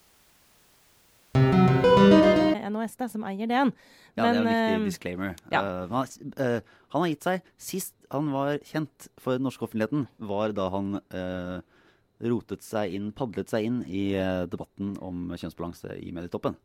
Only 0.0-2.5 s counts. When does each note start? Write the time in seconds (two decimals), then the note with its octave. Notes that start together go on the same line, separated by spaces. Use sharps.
1.35 C3
1.52 F#3
1.68 C3
1.84 B4
1.97 G3
2.11 D#4
2.23 F4
2.36 D#4